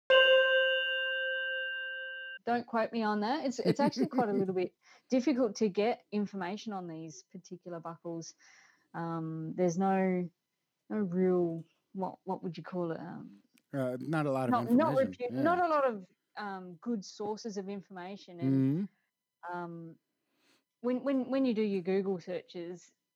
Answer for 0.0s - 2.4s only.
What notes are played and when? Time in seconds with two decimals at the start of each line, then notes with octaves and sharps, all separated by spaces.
0.10 C5 G6 F7 F#7